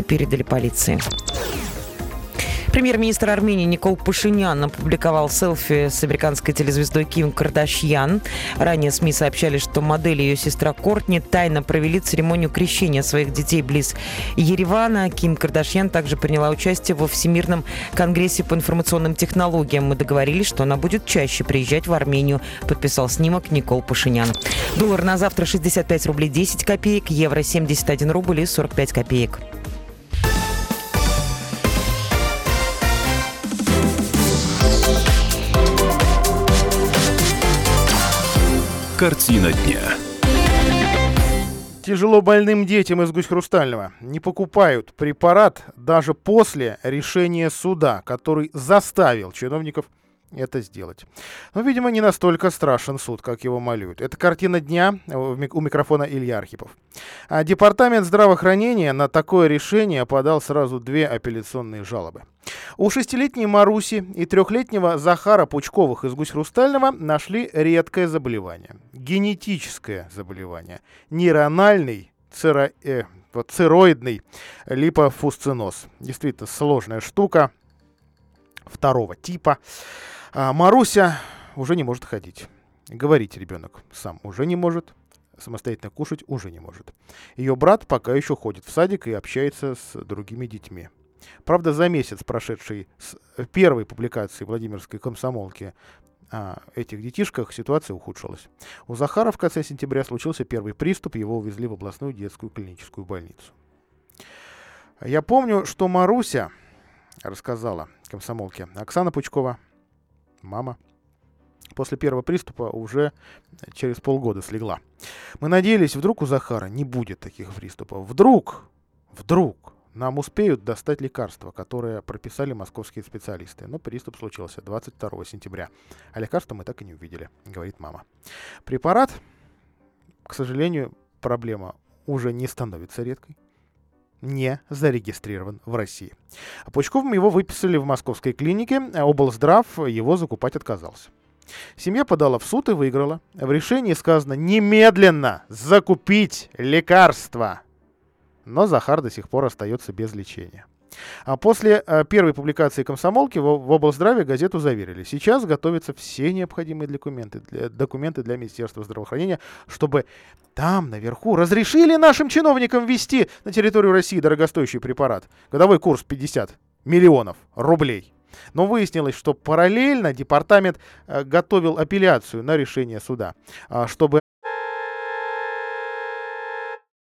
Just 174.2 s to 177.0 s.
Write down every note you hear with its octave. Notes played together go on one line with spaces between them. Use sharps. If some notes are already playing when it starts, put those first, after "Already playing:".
A4 A#4 C5 G#5 A5